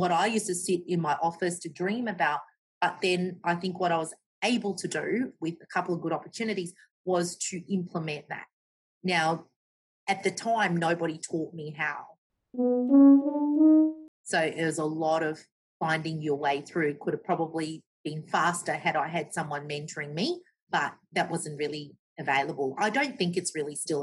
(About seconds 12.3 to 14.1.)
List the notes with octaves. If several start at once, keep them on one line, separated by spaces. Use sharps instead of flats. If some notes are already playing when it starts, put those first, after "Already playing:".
B3
C#4
D4
D#4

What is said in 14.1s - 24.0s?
So it was a lot of finding your way through. Could have probably been faster had I had someone mentoring me, but that wasn't really available. I don't think it's really still